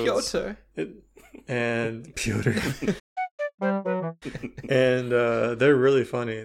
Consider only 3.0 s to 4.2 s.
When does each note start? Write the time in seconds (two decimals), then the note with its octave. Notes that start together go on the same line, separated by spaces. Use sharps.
3.17 F#5
3.39 D5
3.62 G3 C5
3.85 F#3 B4
4.02 E3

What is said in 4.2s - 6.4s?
and uh, they're really funny.